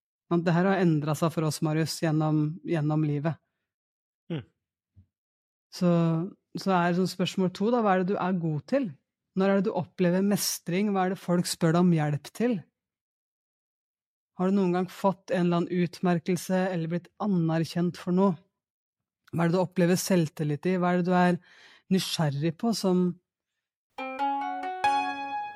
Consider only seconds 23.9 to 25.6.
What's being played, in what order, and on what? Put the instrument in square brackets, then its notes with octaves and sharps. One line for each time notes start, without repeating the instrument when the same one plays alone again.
[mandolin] C4
C#4
F#4
F#4
[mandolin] C#4 [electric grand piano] G#5